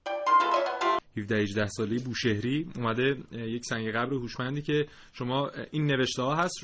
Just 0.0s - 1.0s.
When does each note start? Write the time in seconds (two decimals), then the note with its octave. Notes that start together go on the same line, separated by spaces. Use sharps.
0.06 D5 G5
0.26 D#3 C6
0.40 G#3 B3 F4 A4
0.51 C#5 D#5 E5
0.66 B3
0.81 A3 F4 G4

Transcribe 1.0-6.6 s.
17 18 ساله بوشهری اومده یک سنگ قبر هوشمندی که شما این نوشته ها هست